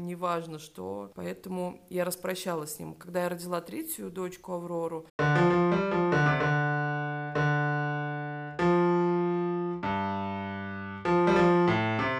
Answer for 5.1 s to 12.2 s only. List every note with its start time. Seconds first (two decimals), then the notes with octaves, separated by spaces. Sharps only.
5.19 D3
5.35 F3
5.50 F3
5.72 G3
5.91 F3
6.12 D3
6.26 C3
6.40 D3
7.35 D3
8.59 F3
9.83 G2
11.05 F3
11.27 G3
11.36 F3
11.67 A2
11.99 C3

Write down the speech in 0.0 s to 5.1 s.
неважно что. Поэтому я распрощалась с ним. Когда я родила третью дочку Аврору,